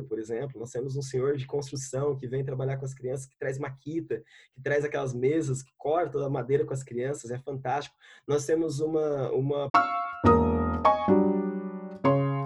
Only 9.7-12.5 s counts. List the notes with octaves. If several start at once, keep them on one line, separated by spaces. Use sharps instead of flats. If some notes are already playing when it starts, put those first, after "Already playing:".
F5 C#6 E6 F6
E1 A#3 A#4 D#6
D#5 G#5 C#6
F#3 G3 D4
C#3 C#5 C6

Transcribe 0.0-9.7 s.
por exemplo. Nós temos um senhor de construção que vem trabalhar com as crianças, que traz maquita, que traz aquelas mesas, que corta a madeira com as crianças. É fantástico. Nós temos uma, uma